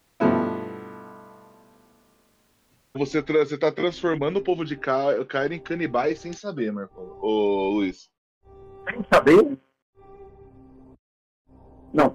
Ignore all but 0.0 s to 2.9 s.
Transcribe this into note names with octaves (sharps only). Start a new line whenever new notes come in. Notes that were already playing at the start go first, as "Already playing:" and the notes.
G2 B2 F3 A3 B3 E4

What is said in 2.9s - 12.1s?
você, você tá transformando o povo de Cairo em canibais sem saber, Marco. Ô, Luiz. Sem saber? Não,